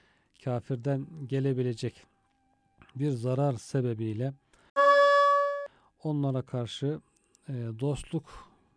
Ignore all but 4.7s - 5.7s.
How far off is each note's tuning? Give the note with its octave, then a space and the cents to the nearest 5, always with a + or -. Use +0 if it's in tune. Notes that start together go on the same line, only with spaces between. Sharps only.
C#5 +45